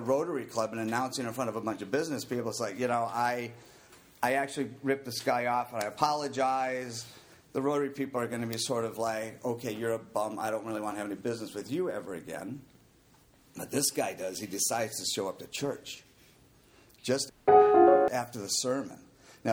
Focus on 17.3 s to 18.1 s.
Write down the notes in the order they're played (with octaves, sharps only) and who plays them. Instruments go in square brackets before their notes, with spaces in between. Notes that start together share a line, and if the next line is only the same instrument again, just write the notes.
[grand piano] G#4 [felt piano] F#5
[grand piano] F4
[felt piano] C#5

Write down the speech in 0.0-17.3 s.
Rotary Club and announcing in front of a bunch of business people, it's like, you know, I I actually ripped this guy off and I apologize. The Rotary people are going to be sort of like, okay, you're a bum. I don't really want to have any business with you ever again. But this guy does. He decides to show up to church just